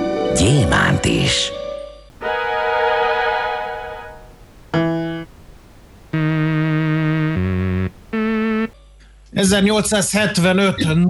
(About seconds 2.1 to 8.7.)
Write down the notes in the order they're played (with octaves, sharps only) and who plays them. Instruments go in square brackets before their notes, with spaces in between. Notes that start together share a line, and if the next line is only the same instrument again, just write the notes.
[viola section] A#4 B4 D#5 F#5 G#5
[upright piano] E3
[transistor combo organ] D#3
F#2
A3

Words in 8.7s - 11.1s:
1875.